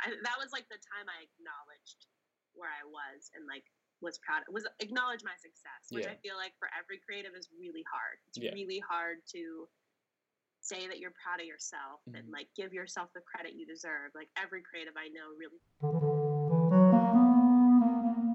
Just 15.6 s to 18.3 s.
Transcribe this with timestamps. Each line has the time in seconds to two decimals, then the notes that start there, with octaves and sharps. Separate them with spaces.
15.82 D3
15.92 E3
16.01 D3
16.49 E3
16.71 F#3
16.92 A#3
17.14 B3
17.81 A#3
18.03 A#3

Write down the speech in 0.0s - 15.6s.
I, that was like the time I acknowledged where I was and like was proud. Was acknowledge my success, which Yeah. I feel like for every creative is really hard. It's Yeah. really hard to say that you're proud of yourself Mhm. and like give yourself the credit you deserve. Like every creative I know really